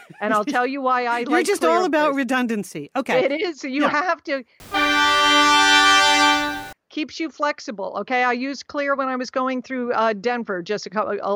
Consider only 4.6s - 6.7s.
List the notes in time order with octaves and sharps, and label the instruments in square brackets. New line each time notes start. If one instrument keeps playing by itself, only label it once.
[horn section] D4 G4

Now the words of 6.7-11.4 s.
keeps you flexible. Okay, I used Clear when I was going through uh, Denver just a, couple, a